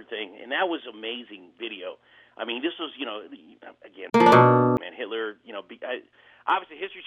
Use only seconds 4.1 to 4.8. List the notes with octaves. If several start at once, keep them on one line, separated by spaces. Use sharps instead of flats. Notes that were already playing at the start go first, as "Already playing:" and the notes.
A#3
F3
D4
B2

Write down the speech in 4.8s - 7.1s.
man, Hitler. You know, be, I, obviously History